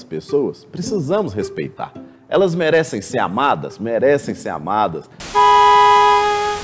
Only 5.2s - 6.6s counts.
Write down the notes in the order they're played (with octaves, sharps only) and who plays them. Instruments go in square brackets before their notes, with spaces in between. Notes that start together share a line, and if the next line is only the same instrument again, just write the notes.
[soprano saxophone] G#4 [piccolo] B5